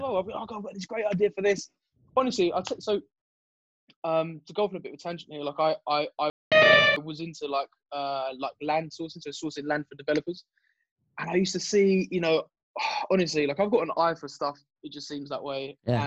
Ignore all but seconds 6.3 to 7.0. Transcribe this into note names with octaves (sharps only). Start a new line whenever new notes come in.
D#5
D5
D5